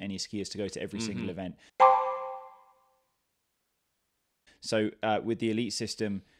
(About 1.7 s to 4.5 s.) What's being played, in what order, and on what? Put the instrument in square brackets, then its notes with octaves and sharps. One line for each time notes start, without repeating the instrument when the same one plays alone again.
[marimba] C5 G5 A5 B5 C6 D6